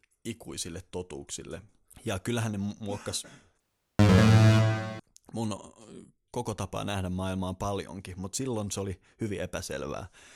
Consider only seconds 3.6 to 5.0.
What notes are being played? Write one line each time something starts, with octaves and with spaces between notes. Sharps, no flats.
G#2
F#2
A2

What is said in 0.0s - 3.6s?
ikuisille totuuksille. Ja kyllähän ne muokkas